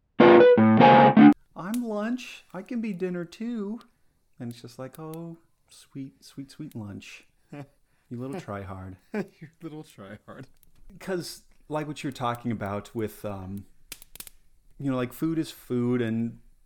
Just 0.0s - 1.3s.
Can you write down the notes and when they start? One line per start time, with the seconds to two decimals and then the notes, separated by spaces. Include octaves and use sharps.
0.20 A#3 F4 B4 D5
0.40 B4
0.58 A2
0.79 C#2 A#3 C5 G#5
1.17 A3 C#4 D4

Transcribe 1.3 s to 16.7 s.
I'm lunch. I can be dinner too. And it's just like, oh, sweet, sweet, sweet lunch. you little try hard. you little try hard. Because like what you're talking about with um you know, like food is food and